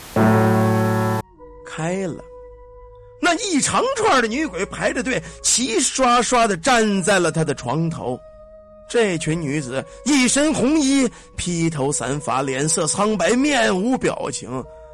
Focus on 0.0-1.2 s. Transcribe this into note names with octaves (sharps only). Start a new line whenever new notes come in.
A2 F#3 A3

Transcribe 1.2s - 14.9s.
开了。那一长串的女鬼排着队，齐刷刷的站在了他的床头。这群女子一身红衣，披头散发，脸色苍白，面无表情。